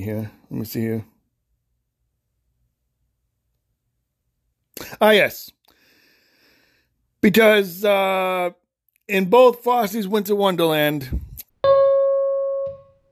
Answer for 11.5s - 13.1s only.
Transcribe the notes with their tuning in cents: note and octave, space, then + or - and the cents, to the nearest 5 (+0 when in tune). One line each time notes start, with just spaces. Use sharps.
C#5 -20